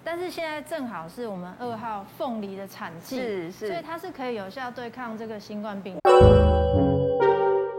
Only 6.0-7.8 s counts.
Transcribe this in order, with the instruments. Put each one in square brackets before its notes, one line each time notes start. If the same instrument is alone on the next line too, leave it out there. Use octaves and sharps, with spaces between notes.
[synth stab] F#4 D5 E6 [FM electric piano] B4 C#5 G5
[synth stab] G#1 D#2 G#2
F#2 C#3
G4 A#4